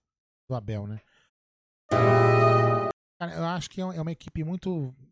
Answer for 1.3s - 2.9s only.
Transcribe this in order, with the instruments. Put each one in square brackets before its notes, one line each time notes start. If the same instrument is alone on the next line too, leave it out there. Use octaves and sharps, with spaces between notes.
[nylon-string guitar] A#2 [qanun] G3 G#3 E4 [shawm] D#5 [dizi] E5